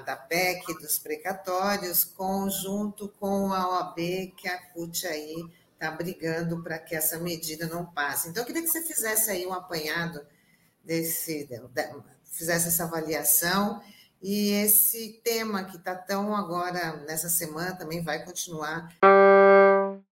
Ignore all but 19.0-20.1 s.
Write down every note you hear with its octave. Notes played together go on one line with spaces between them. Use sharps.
G3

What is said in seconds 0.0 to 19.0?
da PEC dos precatórios, conjunto com a OAB, que a CUT aí está brigando para que essa medida não passe. Então, eu queria que você fizesse aí um apanhado desse, fizesse essa avaliação e esse tema que está tão agora, nessa semana, também vai continuar